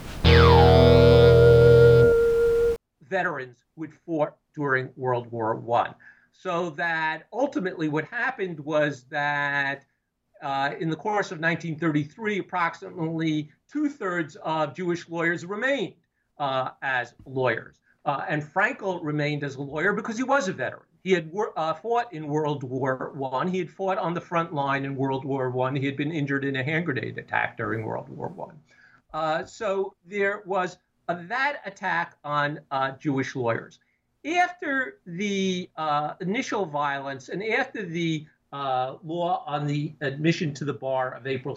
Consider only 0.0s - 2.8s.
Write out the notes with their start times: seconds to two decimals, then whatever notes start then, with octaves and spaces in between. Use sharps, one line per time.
0.25 E2 B2 A#4